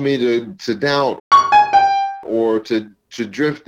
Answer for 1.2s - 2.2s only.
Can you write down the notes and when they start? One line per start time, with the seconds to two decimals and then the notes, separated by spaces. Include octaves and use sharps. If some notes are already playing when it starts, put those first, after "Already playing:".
1.32 C#6
1.52 G#5
1.73 G5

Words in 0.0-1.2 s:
me to to doubt